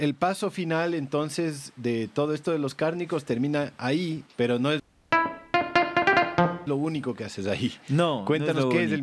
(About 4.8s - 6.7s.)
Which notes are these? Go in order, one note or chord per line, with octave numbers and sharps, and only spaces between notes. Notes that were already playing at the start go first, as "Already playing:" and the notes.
E4
F4
F4
F4
G4
F4
F3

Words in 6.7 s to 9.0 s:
lo único que haces ahí. no, no Cuéntanos lo qué es el.